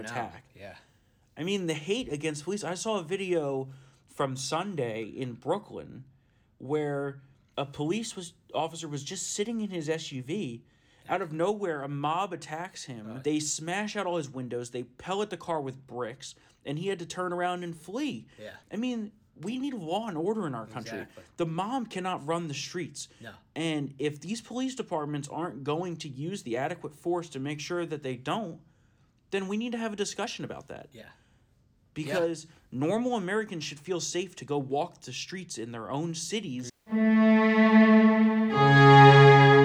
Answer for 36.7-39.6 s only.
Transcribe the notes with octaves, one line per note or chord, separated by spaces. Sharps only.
A3
C#3 G#4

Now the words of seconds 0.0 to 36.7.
attack. Yeah. I mean, the hate against police. I saw a video from Sunday in Brooklyn where a police was officer was just sitting in his SUV. Out of nowhere, a mob attacks him. They smash out all his windows. They pellet the car with bricks, and he had to turn around and flee. Yeah. I mean, we need law and order in our country. Exactly. The mob cannot run the streets. No. And if these police departments aren't going to use the adequate force to make sure that they don't, then we need to have a discussion about that Yeah. Because normal Americans should feel safe to go walk the streets in their own cities